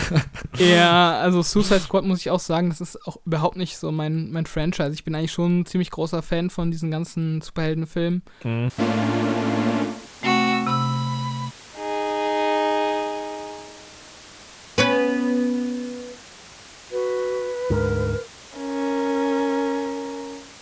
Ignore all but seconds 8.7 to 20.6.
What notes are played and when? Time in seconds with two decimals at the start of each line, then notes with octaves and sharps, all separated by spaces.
8.78 A2 A3 A#3 C#4 D4 F4
10.23 C3 A3 F#4 E6
10.67 C3 B5 E6
11.77 D#4 G#4
14.78 B3 C#4 B4
16.91 F#4 B4
17.70 D2 G#2 D3 A#4
18.58 C#4 A#4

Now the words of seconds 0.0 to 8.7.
Ja, also Suicide Squad muss ich auch sagen, das ist auch überhaupt nicht so mein, mein Franchise. Ich bin eigentlich schon ein ziemlich großer Fan von diesen ganzen Superheldenfilmen.